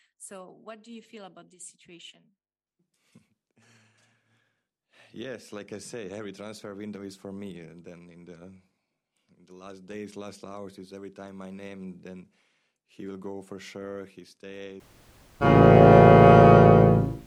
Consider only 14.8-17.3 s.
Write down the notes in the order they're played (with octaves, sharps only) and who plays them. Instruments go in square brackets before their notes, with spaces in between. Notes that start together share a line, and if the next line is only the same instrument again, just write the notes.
[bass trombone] A1 [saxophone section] A#2 C#3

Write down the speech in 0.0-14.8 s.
So, what do you feel about this situation? yes, like I say, every transfer window is for me. And then in the in the last days, last hours is every time my name. Then he will go for sure. He stay.